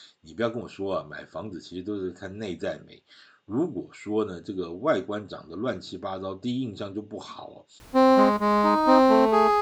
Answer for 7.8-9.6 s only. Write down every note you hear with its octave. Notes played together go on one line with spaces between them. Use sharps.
C4
G#3
G#3
D#4
C4
A3
G#4